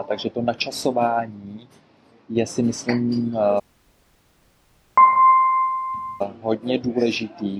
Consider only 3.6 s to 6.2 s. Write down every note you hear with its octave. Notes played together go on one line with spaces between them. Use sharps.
C6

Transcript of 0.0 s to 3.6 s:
Takže to načasování je si myslím eh,